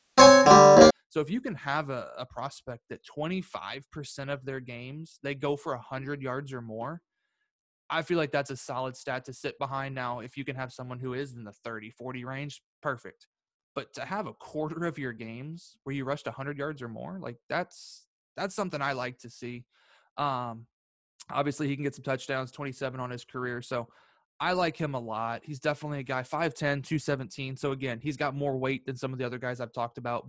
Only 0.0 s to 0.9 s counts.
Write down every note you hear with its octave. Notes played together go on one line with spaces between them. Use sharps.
C4 C#5 G#5
D3 G3
D#2 A#3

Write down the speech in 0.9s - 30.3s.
So if you can have a, a prospect that 25% of their games, they go for 100 yards or more, I feel like that's a solid stat to sit behind. Now, if you can have someone who is in the 30, 40 range, perfect. But to have a quarter of your games where you rushed 100 yards or more, like that's that's something I like to see. Um, obviously, he can get some touchdowns, 27 on his career. So I like him a lot. He's definitely a guy 5'10, 217. So again, he's got more weight than some of the other guys I've talked about,